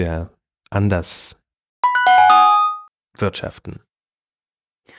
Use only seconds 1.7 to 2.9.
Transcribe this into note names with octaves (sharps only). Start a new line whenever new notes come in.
B5
F#6
F#5
G#5
D#6